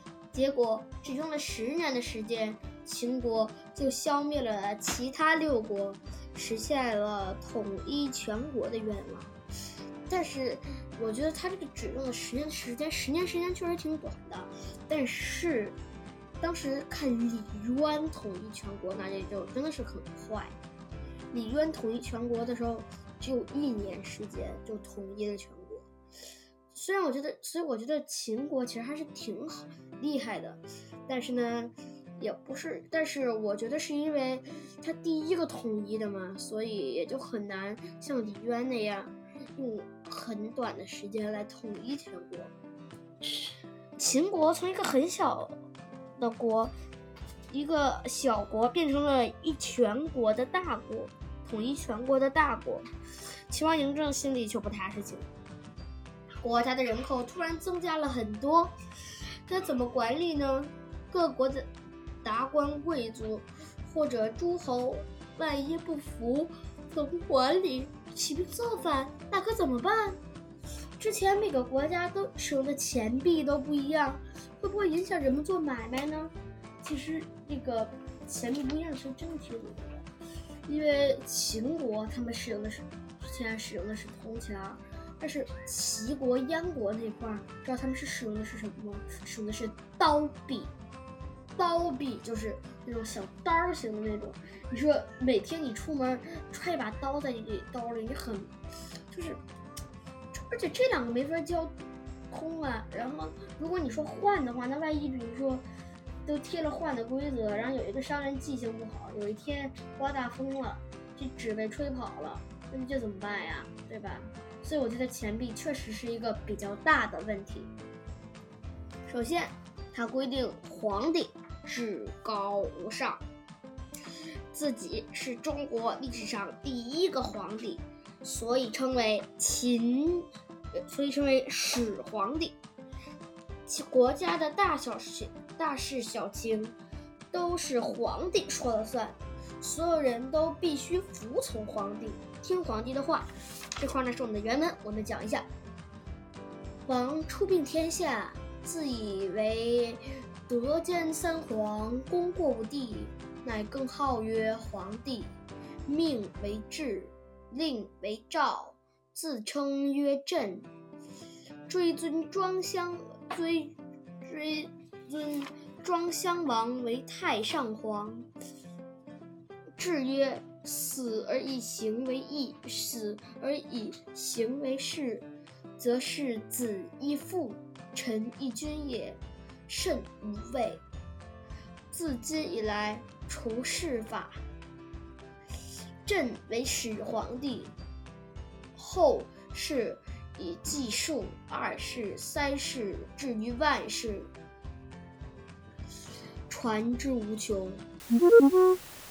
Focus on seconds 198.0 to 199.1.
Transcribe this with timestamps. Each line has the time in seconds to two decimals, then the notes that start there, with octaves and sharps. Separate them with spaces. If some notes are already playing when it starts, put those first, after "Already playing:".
198.10 A#3
198.20 F4
198.31 A#4
198.41 C#4
198.51 F#4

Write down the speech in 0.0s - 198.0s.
结果只用了十年的时间，秦国就消灭了其他六国，实现了统一全国的愿望。但是，我觉得他这个只用了十年时间，十年时间确实挺短的。但是，当时看李渊统一全国，那也就真的是很快。李渊统一全国的时候，只有一年时间就统一了全国。虽然我觉得，所以我觉得秦国其实还是挺好厉害的，但是呢，也不是，但是我觉得是因为他第一个统一的嘛，所以也就很难像李渊那样用很短的时间来统一全国。秦国从一个很小的国，一个小国变成了一全国的大国，统一全国的大国，秦王嬴政心里却不踏实起来。国家的人口突然增加了很多，该怎么管理呢？各国的达官贵族或者诸侯，万一不服，怎么管理？起兵造反，那可怎么办？之前每个国家都使用的钱币都不一样，会不会影响人们做买卖呢？其实这个钱币不一样，其实真的挺有的，因为秦国他们使用的是之前使用的是铜钱。但是齐国、燕国那块儿，知道他们是使用的是什么吗？使用的是刀币，刀币就是那种小刀型的那种。你说每天你出门揣一把刀在你兜里，你很就是，而且这两个没法交通啊。然后如果你说换的话，那万一比如说都贴了换的规则，然后有一个商人记性不好，有一天刮大风了，这纸被吹跑了，那这怎么办呀？对吧？所以我觉得钱币确实是一个比较大的问题。首先，它规定皇帝至高无上，自己是中国历史上第一个皇帝，所以称为秦，所以称为始皇帝。其国家的大小事、大事小情，都是皇帝说了算，所有人都必须服从皇帝，听皇帝的话。这块呢是我们的原文，我们讲一下。王出并天下，自以为德兼三皇，功过五帝，乃更号曰皇帝，命为治，令为诏，自称曰朕。追尊庄襄，追追尊庄襄王为太上皇，制曰。死而以行为义，死而以行为事，则是子亦父，臣亦君也，甚无畏。自今以来，除世法。朕为始皇帝，后世以计数二世、三世，至于万世，传之无穷。